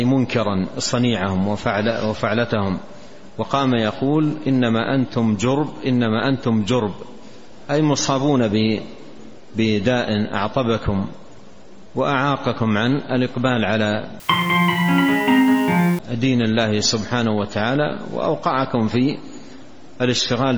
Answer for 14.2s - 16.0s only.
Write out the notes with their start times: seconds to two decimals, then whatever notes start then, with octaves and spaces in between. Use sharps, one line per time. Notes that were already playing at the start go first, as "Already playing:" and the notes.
14.29 F3 C6
14.50 F3 C6
14.68 F3 B5
14.88 C#4
14.98 B5
15.08 G#3
15.27 C4 A#5
15.48 G#3
15.68 F3